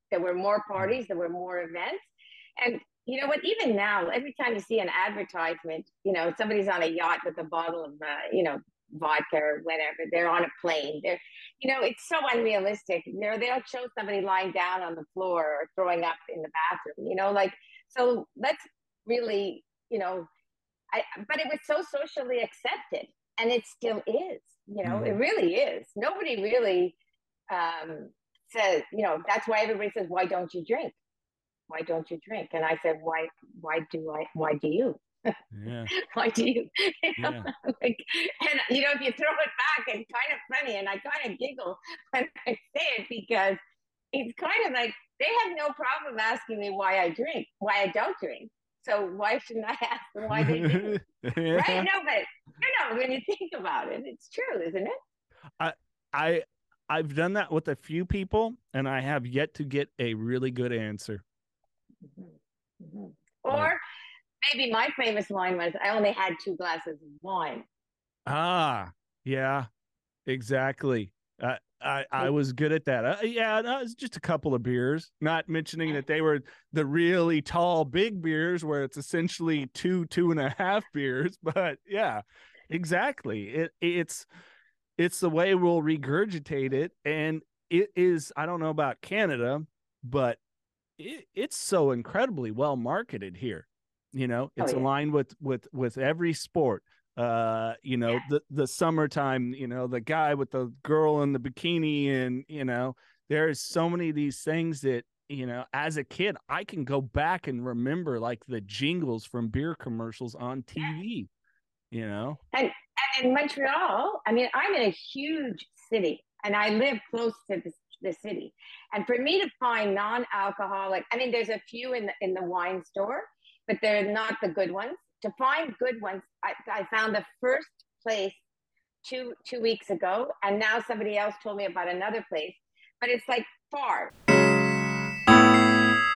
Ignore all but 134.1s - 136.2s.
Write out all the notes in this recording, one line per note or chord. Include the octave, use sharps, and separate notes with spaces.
C#3 F#3 G#3 B6 C#7 E7
A2 B3 D#6 E6 G#6
C7